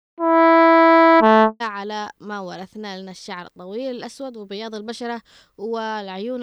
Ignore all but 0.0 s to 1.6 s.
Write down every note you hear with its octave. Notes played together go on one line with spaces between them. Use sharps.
E4
A3